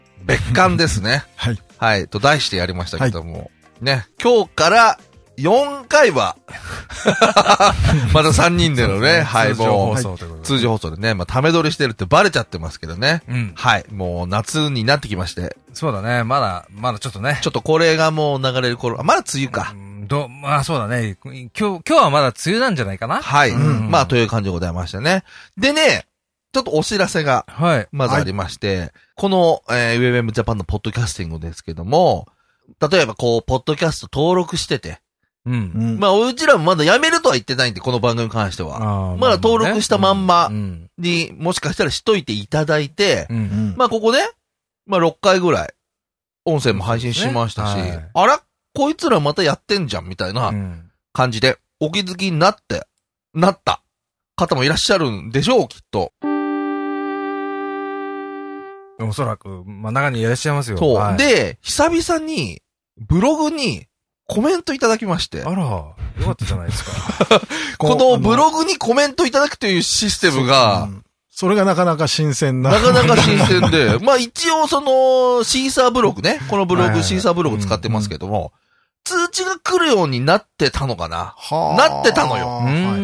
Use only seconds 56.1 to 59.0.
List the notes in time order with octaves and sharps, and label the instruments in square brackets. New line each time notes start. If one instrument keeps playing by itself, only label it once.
[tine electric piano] D4 [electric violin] G4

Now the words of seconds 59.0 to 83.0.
おそらく、まあ中にいらっしゃいますよ。そう。はい、で、久々に、ブログにコメントいただきまして、あら、よかったじゃないですか。このブログにコメントいただくというシステムが、うんそれがなかなか新鮮な。なかなか新鮮で、 まあ一応その、シーサーブログね、このブログ、シーサーブログ使ってますけども、通知が来るようになってたのかなはあなってたのよ。